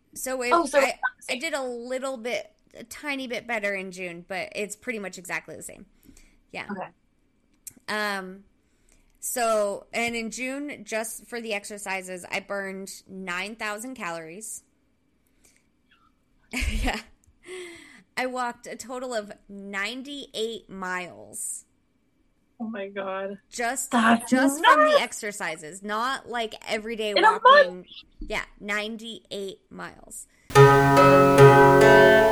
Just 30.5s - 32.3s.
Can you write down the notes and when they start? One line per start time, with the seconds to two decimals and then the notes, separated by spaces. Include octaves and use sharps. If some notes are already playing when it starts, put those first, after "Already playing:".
30.55 C#3
30.97 F#3
31.38 C#3
31.81 A3